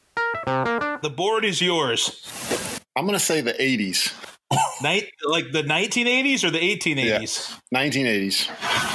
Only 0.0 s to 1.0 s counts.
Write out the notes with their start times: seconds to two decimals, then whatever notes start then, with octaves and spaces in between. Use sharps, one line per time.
0.17 A#4
0.35 E5
0.47 C3
0.65 A#3
0.81 D4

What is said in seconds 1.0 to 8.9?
The board is yours. I'm going to say the 80s. Night, like the 1980s or the 1880s? 1980s.